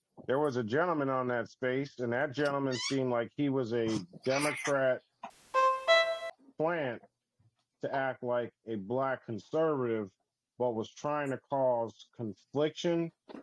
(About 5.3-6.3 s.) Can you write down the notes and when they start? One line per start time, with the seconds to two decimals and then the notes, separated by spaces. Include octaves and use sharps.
5.55 C5
5.88 E5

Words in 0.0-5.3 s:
there was a gentleman on that space and that gentleman seemed like he was a democrat